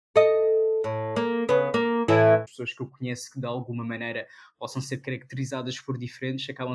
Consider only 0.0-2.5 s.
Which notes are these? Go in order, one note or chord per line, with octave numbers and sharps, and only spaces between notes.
A4 D#5
A2
A#3
C#3 B3
A#3
A2 E3 E4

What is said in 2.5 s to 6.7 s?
pessoas que eu conheço que de alguma maneira possam ser caracterizadas por diferentes acabam